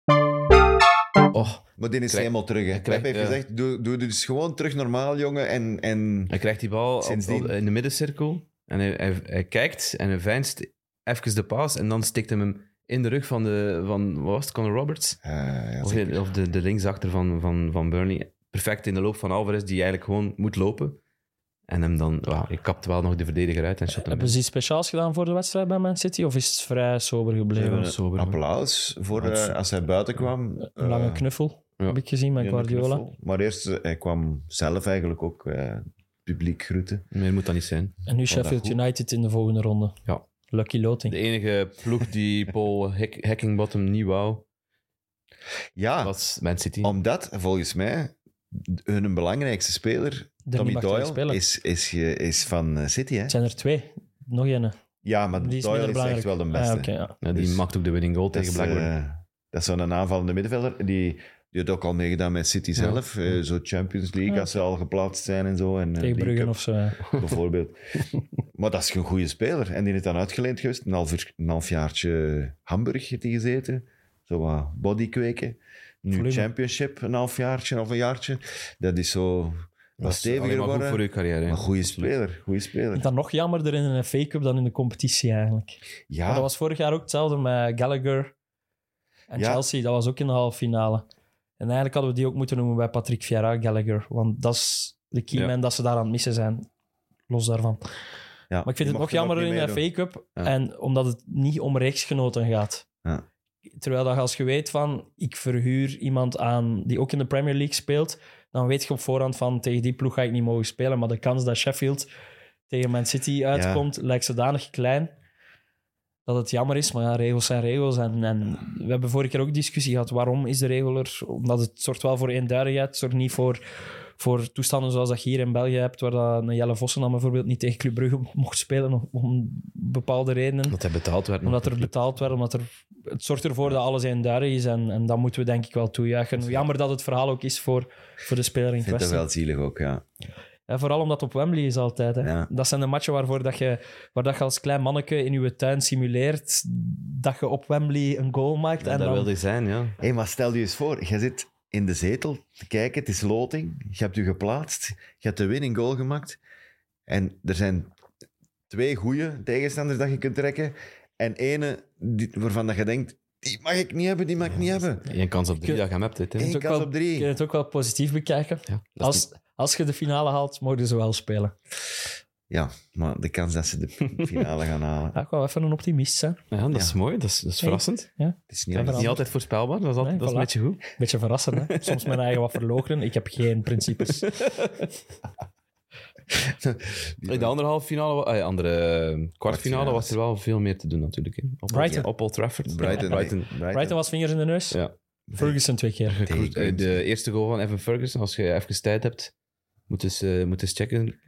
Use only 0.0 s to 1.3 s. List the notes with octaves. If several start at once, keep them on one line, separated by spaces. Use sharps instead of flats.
D3 D5 C6
C2 G4 A4 F5 D#6
F5 A5 C#6 D#6 E6 A6
D3 G3 C6